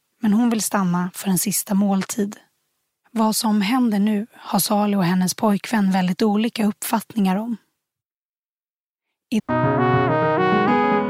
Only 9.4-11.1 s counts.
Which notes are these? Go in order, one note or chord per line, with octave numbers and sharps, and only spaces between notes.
B2 D#4
C#3
B2 F#4
C#3
D#3 D#4
D#3
F#3 F#4
G#3
B3 G#4
C#4
G#3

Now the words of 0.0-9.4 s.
men hon vill stanna för en sista måltid. Vad som händer nu har Sali och hennes pojkvän väldigt olika uppfattningar om. I